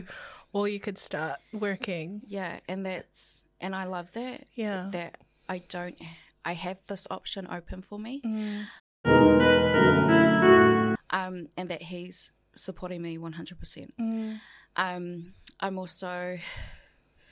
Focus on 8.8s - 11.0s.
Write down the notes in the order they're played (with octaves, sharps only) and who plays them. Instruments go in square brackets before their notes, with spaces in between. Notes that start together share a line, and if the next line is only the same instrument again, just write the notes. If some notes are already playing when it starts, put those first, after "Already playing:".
[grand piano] E2 B2 G#3 B3 D#4 [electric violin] A#4
[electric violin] B4
[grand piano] F#2 D3 F#3 A3 [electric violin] A#4
[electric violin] E4
[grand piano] A2 F#3 A3 [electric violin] F#4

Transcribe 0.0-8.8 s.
to, or you could start working. Yeah, and that's and I love that. Yeah. that I don't. I have this option open for me, Mm.